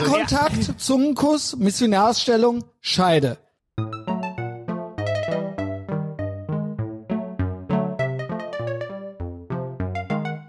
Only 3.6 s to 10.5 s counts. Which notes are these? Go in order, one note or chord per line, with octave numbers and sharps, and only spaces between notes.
A2 D#6
E6
F#3 A3 A#5
A5
A#2 F#5
F3 A3
G#2 D#5
E5
D#5
E5
E3 G3 D#5
G2 E5
D#3 G3
G2 D#5
D#3 G#3
A2
F#3 A3
F#2
D3 F#3 A3
C3 E5
D#5
F3 A3
D#5
D5
A#2
C#5
D5
G3
F2
C3 F3
F#2
F5
D#3 G#3 F5
F#5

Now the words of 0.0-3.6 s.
Augenkontakt, Zungenkuss, Missionarsstellung, Scheide.